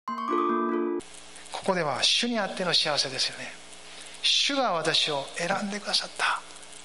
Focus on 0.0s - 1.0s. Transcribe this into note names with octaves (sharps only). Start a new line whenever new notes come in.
A#3 C6
C#6
D4 F4 A4 D6
D#6
A#3
D4 F4 A4